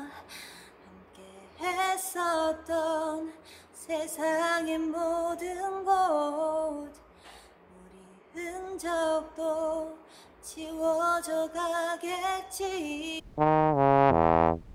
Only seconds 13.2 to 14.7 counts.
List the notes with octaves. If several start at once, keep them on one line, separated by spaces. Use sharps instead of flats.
D#3
C#3
E2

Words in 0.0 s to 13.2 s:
함께 했었던 세상의 모든 곳. 흔적도 지워져 가겠지